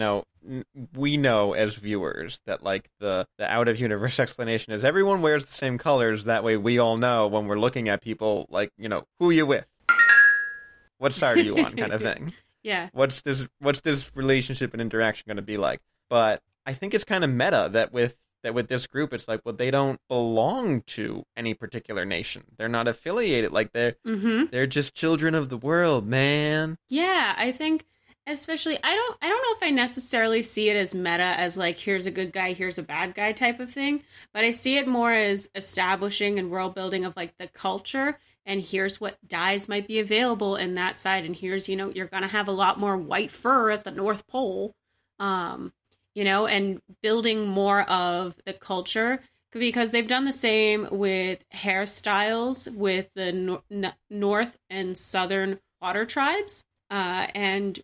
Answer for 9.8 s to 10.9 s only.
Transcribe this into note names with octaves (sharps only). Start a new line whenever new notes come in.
F6
A#6
G#6